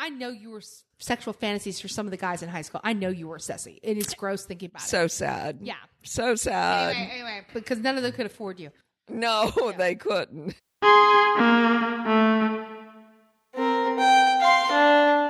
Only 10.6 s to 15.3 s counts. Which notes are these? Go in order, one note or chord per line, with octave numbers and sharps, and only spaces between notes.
G#4 C6
A#3
A3
C4 A#4
G5
F5 C6
D4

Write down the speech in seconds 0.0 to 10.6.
I know you were s- sexual fantasies for some of the guys in high school. I know you were sassy. And it's gross thinking about it. So sad. Yeah. So sad. Anyway, anyway, because none of them could afford you. No, they couldn't.